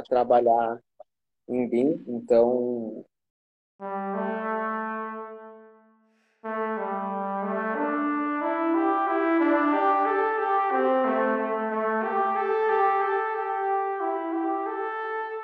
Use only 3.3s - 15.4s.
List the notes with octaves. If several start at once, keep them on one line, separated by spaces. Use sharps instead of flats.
G3
A3
A3
G3
A3
D4
E4
G4
E4
D4
G4
A4
G4
C4
A3
A3
A3
G4
A4
G4
A4
G4
E4
G4
A4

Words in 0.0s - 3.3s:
a trabalhar em BIM. Então,